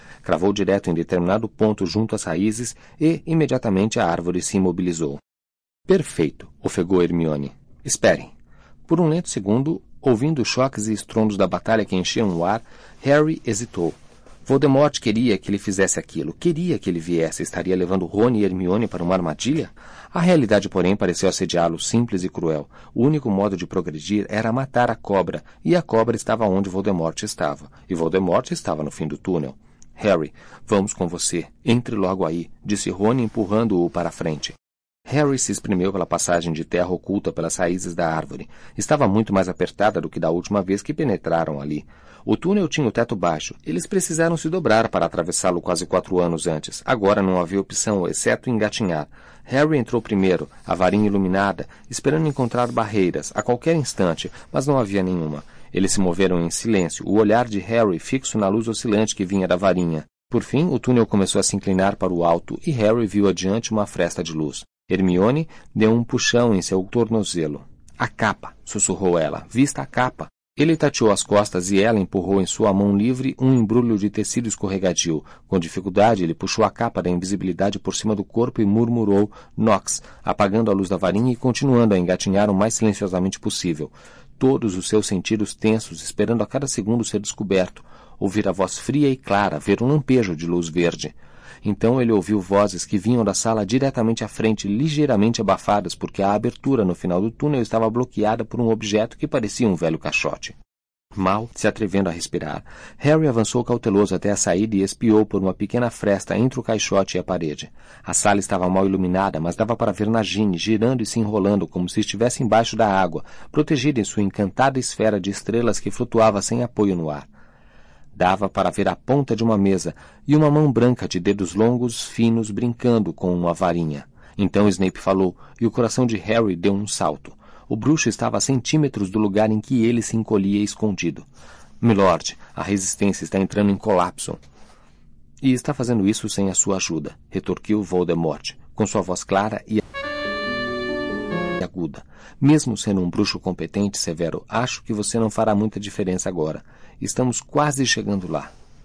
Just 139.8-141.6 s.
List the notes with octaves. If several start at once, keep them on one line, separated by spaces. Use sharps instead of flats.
C#5
D4 D5
G#3
B2
F#4
D4
G#3
F3 C#5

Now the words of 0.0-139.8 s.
Cravou direto em determinado ponto junto às raízes e, imediatamente, a árvore se imobilizou. Perfeito, ofegou Hermione. Esperem. Por um lento segundo, ouvindo os choques e estrondos da batalha que enchiam o ar, Harry hesitou. Voldemort queria que ele fizesse aquilo, queria que ele viesse, estaria levando Rony e Hermione para uma armadilha? A realidade, porém, pareceu assediá-lo simples e cruel. O único modo de progredir era matar a cobra, e a cobra estava onde Voldemort estava, e Voldemort estava no fim do túnel. Harry, vamos com você. Entre logo aí, disse Rony empurrando-o para a frente. Harry se espremeu pela passagem de terra oculta pelas raízes da árvore. Estava muito mais apertada do que da última vez que penetraram ali. O túnel tinha o teto baixo. Eles precisaram se dobrar para atravessá-lo quase quatro anos antes. Agora não havia opção, exceto engatinhar. Harry entrou primeiro, a varinha iluminada, esperando encontrar barreiras, a qualquer instante, mas não havia nenhuma. Eles se moveram em silêncio, o olhar de Harry fixo na luz oscilante que vinha da varinha. Por fim, o túnel começou a se inclinar para o alto e Harry viu adiante uma fresta de luz. Hermione deu um puxão em seu tornozelo. A capa, sussurrou ela. Vista a capa. Ele tateou as costas e ela empurrou em sua mão livre um embrulho de tecido escorregadio. Com dificuldade, ele puxou a capa da invisibilidade por cima do corpo e murmurou Nox, apagando a luz da varinha e continuando a engatinhar o mais silenciosamente possível. Todos os seus sentidos tensos, esperando a cada segundo ser descoberto. Ouvir a voz fria e clara, ver um lampejo de luz verde. Então ele ouviu vozes que vinham da sala diretamente à frente, ligeiramente abafadas, porque a abertura no final do túnel estava bloqueada por um objeto que parecia um velho caixote. Mal se atrevendo a respirar, Harry avançou cauteloso até a saída e espiou por uma pequena fresta entre o caixote e a parede. A sala estava mal iluminada, mas dava para ver Nagini girando e se enrolando como se estivesse embaixo da água, protegida em sua encantada esfera de estrelas que flutuava sem apoio no ar. Dava para ver a ponta de uma mesa e uma mão branca de dedos longos, finos, brincando com uma varinha. Então Snape falou, e o coração de Harry deu um salto. O bruxo estava a centímetros do lugar em que ele se encolhia escondido. Milord, a resistência está entrando em colapso. E está fazendo isso sem a sua ajuda, retorquiu Voldemort, com sua voz clara e